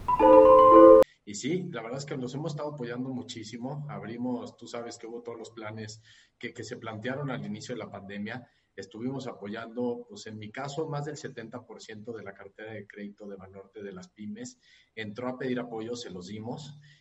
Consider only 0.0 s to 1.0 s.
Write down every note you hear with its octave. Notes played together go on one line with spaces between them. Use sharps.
B5
D#4 A4 C5 A5
B5
C6
C6
E4 A4 C5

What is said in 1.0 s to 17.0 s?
Y sí, la verdad es que nos hemos estado apoyando muchísimo. Abrimos, tú sabes que hubo todos los planes que, que se plantearon al inicio de la pandemia estuvimos apoyando, pues en mi caso, más del 70% de la cartera de crédito de Banorte de las pymes entró a pedir apoyo, se los dimos